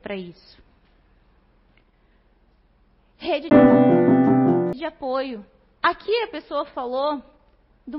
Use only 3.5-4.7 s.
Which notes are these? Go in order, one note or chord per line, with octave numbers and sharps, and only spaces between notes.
C3 B3 D4
C3
F3
C3
C3
F3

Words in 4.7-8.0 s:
de apoio. Aqui a pessoa falou do